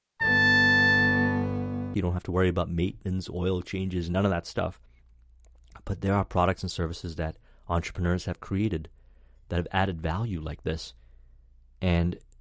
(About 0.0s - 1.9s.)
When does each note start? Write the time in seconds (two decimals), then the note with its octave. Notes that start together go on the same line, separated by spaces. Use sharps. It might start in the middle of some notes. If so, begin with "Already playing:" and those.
0.21 G1 B3 A5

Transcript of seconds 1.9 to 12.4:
You don't have to worry about maintenance, oil changes, none of that stuff. But there are products and services that entrepreneurs have created that have added value like this, and